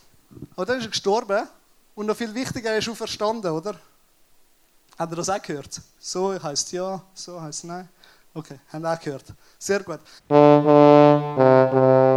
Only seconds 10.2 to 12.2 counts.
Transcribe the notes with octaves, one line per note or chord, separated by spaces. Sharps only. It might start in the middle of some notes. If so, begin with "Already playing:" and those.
D3
D3
C3
C3